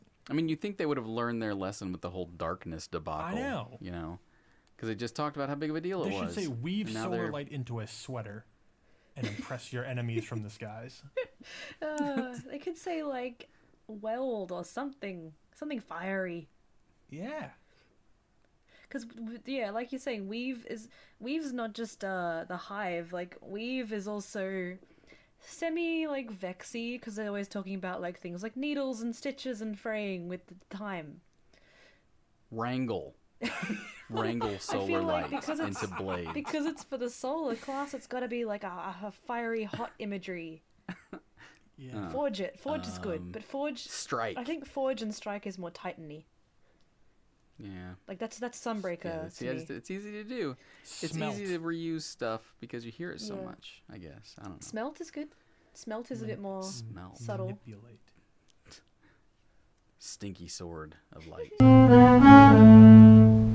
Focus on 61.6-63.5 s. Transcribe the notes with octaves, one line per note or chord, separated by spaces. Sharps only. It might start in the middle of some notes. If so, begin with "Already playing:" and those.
Already playing: A#2 C4
B3
A2 C#4
A3